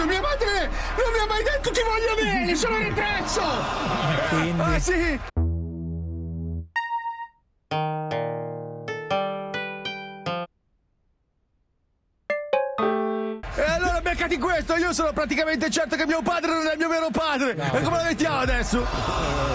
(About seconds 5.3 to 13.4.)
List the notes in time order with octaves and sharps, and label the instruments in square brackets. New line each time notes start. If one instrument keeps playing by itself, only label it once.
[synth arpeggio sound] E2
A#5
[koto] D#3
A#2
A4
G3
B4
G5
F3
[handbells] D5 C7
C5 C#5 G#5
[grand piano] A3 G4 [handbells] D#6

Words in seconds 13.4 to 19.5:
E allora beccati questo, io sono praticamente certo che mio padre non è il mio vero padre. E come la mettiamo adesso?